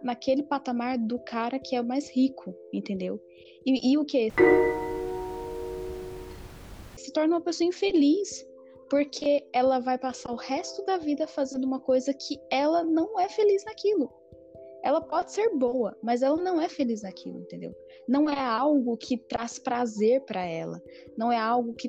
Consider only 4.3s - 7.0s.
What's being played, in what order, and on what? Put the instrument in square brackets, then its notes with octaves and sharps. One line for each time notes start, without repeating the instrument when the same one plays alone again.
[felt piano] D#4 F#4 A#4 B6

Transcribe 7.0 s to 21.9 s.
Se torna uma pessoa infeliz, porque ela vai passar o resto da vida fazendo uma coisa que ela não é feliz naquilo. Ela pode ser boa, mas ela não é feliz naquilo, entendeu? Não é algo que traz prazer para ela, não é algo que